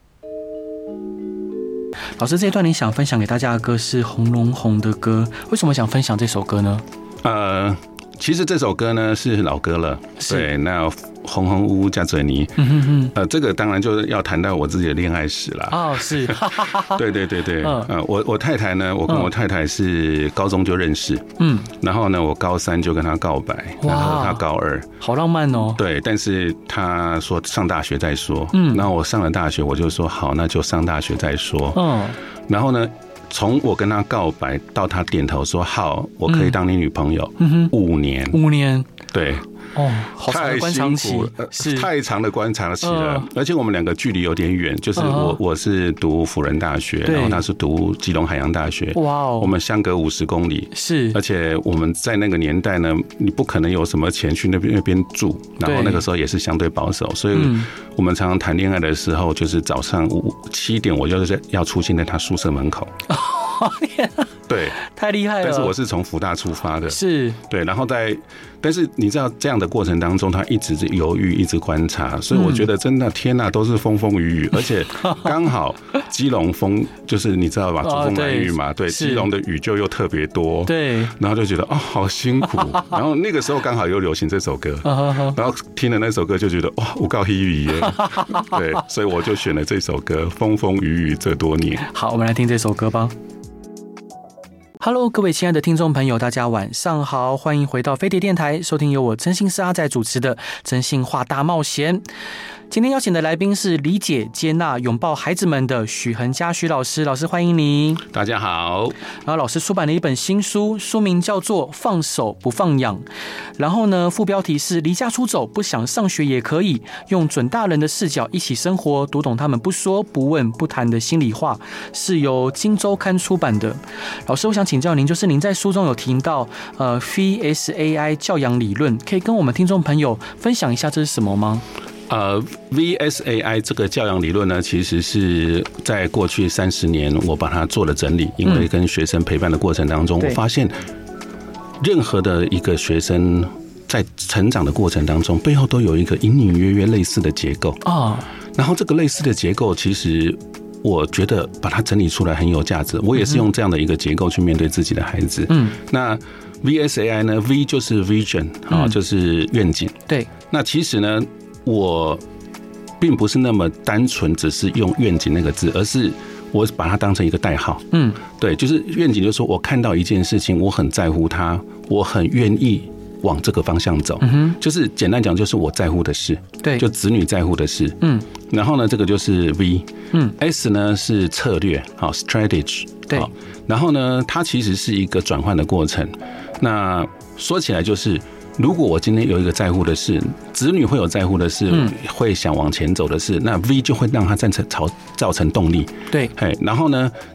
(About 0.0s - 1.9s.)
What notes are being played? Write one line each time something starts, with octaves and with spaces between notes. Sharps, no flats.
D#4 A4 D#5
D#4 A4 D#5
G#3 D#4 F#4
G#3 D#4 F#4
C4 F#4 A4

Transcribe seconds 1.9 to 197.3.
老师这一段你想分享给大家的歌是《红龙红》的歌，为什么想分享这首歌呢？呃，其实这首歌呢是老歌了，对，那。红红乌乌加嘴泥，嗯哼哼，呃，这个当然就是要谈到我自己的恋爱史了。哦，是，对对对对，呃，我我太太呢，我跟我太太是高中就认识，嗯，然后呢，我高三就跟她告白，然后她高二，好浪漫哦。对，但是她说上大学再说，嗯，然后我上了大学，我就说好，那就上大学再说，嗯，然后呢，从我跟他告白到他点头说好，我可以当你女朋友，嗯哼，五年，五年，对。哦，好长的观察期，是。太长的观察期了，而且我们两个距离有点远，就是我我是读辅仁大学，然后他是读基隆海洋大学，哇哦，我们相隔五十公里，是，而且我们在那个年代呢，你不可能有什么钱去那边那边住，然后那个时候也是相对保守，所以我们常常谈恋爱的时候，就是早上五七点，我就是要出现在他宿舍门口。对，太厉害了。但是我是从福大出发的，是。对，然后在，但是你知道这样的过程当中，他一直是犹豫，一直观察，所以我觉得真的天呐，都是风风雨雨，而且刚好基隆风就是你知道吧，主风来雨嘛， 对，基隆的雨就又特别多，对，然后就觉得哦，好辛苦，然后那个时候刚好又流行这首歌，然后听了那首歌就觉得哇，我告黑雨耶，对，所以我就选了这首歌《风风雨雨这多年》。好，我们来听这首歌吧。Hello，各位亲爱的听众朋友，大家晚上好，欢迎回到飞碟电台，收听由我真心是阿仔主持的《真心话大冒险》。今天邀请的来宾是理解、接纳、拥抱孩子们的许恒嘉许老师，老师欢迎您。大家好。然后老师出版了一本新书，书名叫做《放手不放养》，然后呢，副标题是“离家出走，不想上学也可以，用准大人的视角一起生活，读懂他们不说不问不谈的心里话”，是由今周刊出版的。老师，我想请教您，就是您在书中有提到呃，F S A I 教养理论，可以跟我们听众朋友分享一下这是什么吗？呃，VSAI 这个教养理论呢，其实是在过去三十年我把它做了整理，因为跟学生陪伴的过程当中，我发现 任何的一个学生在成长的过程当中，背后都有一个隐隐约约类似的结构啊。然后这个类似的结构，其实我觉得把它整理出来很有价值。我也是用这样的一个结构去面对自己的孩子。嗯，那 VSAI 呢？V 就是 Vision 啊，就是愿景。对，那其实呢？我并不是那么单纯，只是用愿景那个字，而是我把它当成一个代号。嗯，对，就是愿景，就是说我看到一件事情，我很在乎它，我很愿意往这个方向走。嗯哼，就是简单讲，就是我在乎的事。对，就子女在乎的事。嗯，然后呢，这个就是 V。嗯，S 呢是策略，好，strategy。对，然后呢，它其实是一个转换的过程。那说起来就是。如果我今天有一个在乎的事，子女会有在乎的事，会想往前走的事，那 V 就会让他造成造造成动力。对，嘿，然后呢，